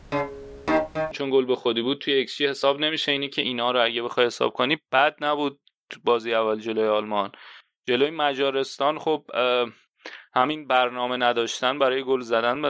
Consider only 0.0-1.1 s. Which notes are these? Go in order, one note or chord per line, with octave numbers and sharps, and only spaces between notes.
C#3
D#2 D#3
D#3